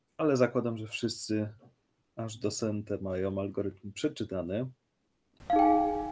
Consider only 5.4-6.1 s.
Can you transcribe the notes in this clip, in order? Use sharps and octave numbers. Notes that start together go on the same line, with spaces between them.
D#4 G#4 F5 G5 G#5